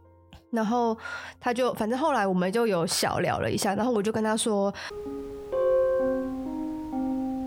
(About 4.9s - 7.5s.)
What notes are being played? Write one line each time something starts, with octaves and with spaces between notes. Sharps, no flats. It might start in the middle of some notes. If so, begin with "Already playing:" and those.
Already playing: G#4
C#4
F#4 C5
C4
D#4
C4